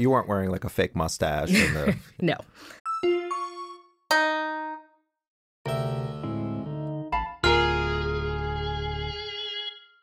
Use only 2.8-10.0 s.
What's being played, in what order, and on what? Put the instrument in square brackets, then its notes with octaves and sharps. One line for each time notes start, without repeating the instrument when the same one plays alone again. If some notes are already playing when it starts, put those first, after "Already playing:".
[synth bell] E6
F4
C#6
[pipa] D#4
[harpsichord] D2 E5 [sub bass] C3 [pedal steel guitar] A#4 G5
[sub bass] A2 [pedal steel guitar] G#3 C4 E4
[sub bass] D3 [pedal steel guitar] D#4
[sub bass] A1 [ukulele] F5 A5 B5
[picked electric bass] D1 D2 [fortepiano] F4 A#4 [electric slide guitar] G#4 [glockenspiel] F6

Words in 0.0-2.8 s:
You weren't wearing like a fake mustache. The... no.